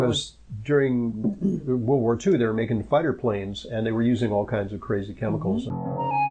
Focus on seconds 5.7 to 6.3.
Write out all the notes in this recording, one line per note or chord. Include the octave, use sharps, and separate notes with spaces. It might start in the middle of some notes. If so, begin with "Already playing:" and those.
Already playing: F1
C#3
A#5
G#5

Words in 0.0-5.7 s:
because during World War II they were making fighter planes and they were using all kinds of crazy chemicals Mm-hmm.